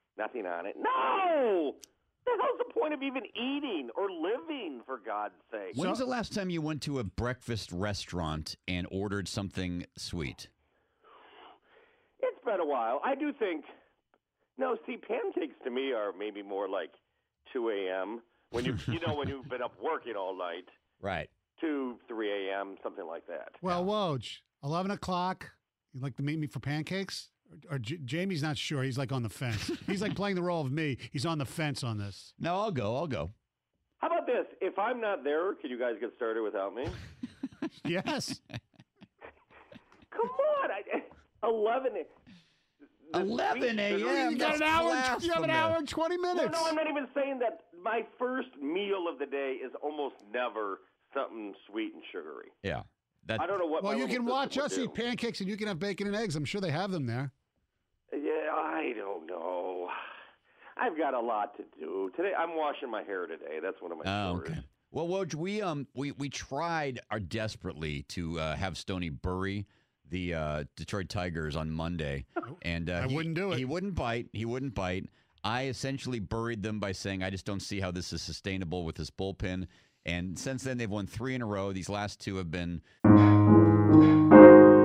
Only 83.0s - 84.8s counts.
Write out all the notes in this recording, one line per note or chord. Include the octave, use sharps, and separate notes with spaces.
G#2
E3 G#3
D#3
G#3 D#4 F#4 C5